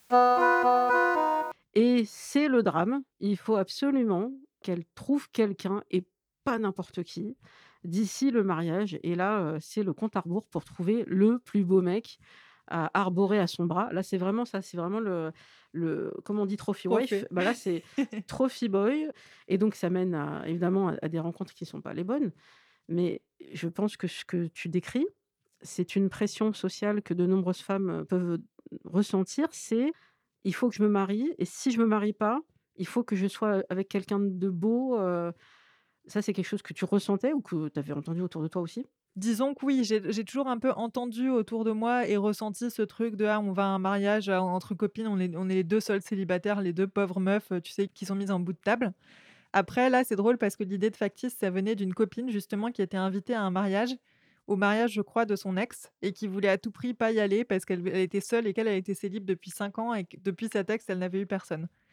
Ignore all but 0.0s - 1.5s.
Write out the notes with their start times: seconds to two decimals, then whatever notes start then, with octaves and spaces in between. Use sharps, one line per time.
0.11 B3
0.37 F4 B4
0.63 B3
0.89 F4 B4
1.15 D#4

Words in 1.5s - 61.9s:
et c'est le drame. Il faut absolument qu'elle trouve quelqu'un et pas n'importe qui, d'ici le mariage et là, c'est le compte à rebours pour trouver le plus beau mec à arborer à son bras. Là, c'est vraiment ça, c'est vraiment le le comment on dit? Trophy wife. Bah, là, c'est trophy boy et donc ça mène à évidemment à à des rencontres qui sont pas les bonnes. Mais je pense que ce que tu décris, c'est une pression sociale que de nombreuses femmes, heu, peuvent ressentir. C'est: «Il faut que je me marie et si je me marie pas, il faut que je sois avec quelqu'un de beau», heu, ça, c'est quelque chose que tu ressentais ou que tu avais entendu autour de toi aussi? Disons que oui, j'ai toujours un peu entendu autour de moi et ressenti ce truc de: «Ah, on va à un mariage, entre copines, on est on est les 2 seuls célibataires, les 2 pauvres meufs, tu sais, qui sont mises en bout de table». Après là, c'est drôle parce que l'idée de Factice, ça venait d'une copine justement qui était invitée à un mariage, au mariage, je crois, de son ex et qui voulait à tout prix pas y aller parce qu'elle elle était seule et qu'elle, elle était célibe depuis 5 ans et que depuis cet ex, elle n'avait eu personne.